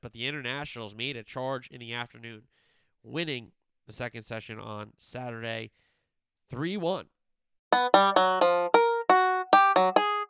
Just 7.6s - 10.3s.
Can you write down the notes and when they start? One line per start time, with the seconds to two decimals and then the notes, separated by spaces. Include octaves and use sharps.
7.72 B3
7.94 G3
8.16 F#3
8.41 F3
8.74 A#4
9.10 F#4
9.53 G4
9.76 F#3
9.96 G#4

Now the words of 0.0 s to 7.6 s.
But the Internationals made a charge in the afternoon, winning the second session on Saturday 3 1.